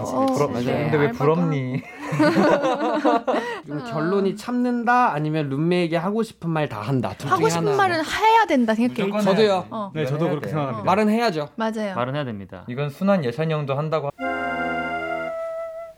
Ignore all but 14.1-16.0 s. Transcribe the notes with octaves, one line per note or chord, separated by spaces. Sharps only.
E2 C4 F5
E5